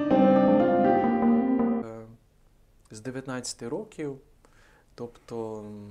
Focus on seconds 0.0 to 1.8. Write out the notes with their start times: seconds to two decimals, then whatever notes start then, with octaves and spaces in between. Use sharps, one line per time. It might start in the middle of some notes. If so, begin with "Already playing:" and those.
Already playing: D4 D#4
0.11 G3 C4
0.36 D4
0.48 G#3
0.60 F4
0.77 C4
0.84 A#3 G4
1.04 A#3
1.22 A#3
1.41 C4
1.59 A#3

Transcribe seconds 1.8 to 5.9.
з 19 років. Тобто,